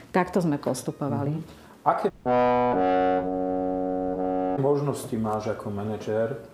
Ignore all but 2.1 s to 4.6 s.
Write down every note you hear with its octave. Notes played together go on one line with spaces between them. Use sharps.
B2
F#2
F#2
F#2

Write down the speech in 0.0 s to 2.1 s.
Takto sme postupovali. Mm. Aké